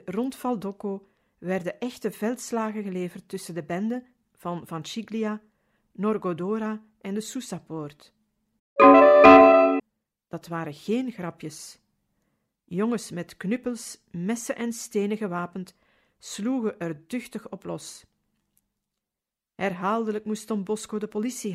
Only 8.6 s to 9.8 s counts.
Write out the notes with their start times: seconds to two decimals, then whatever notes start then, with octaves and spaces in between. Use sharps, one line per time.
8.79 C#4 F#4 A4 C#5
8.94 E5
9.01 D5
9.24 C#4 F#4 A4 E5
9.38 E5
9.53 E5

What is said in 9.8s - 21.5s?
Dat waren geen grapjes. Jongens met knuppels, messen en stenen gewapend sloegen er duchtig op los. Herhaaldelijk moest Don Bosco de politie